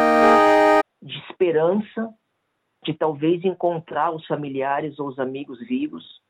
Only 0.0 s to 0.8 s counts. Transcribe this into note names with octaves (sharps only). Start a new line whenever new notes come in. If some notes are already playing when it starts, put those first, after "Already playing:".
Already playing: A#3 D#4 D#5 G5
G#4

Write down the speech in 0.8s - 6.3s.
de esperança de talvez encontrar os familiares ou os amigos vivos,